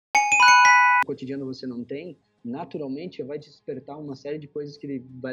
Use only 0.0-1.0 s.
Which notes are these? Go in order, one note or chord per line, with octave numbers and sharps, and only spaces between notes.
G#5 C#7
D#7
B5 F#6
C#7
G#5 B6